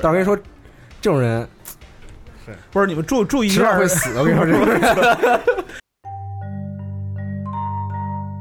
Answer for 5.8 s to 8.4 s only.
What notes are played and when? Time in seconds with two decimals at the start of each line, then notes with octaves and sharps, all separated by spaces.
6.04 G2 G5
6.41 D3 G3
6.79 G2
7.16 D3 G3
7.46 C6
7.53 G2 A#5
7.90 D3 G3 A#5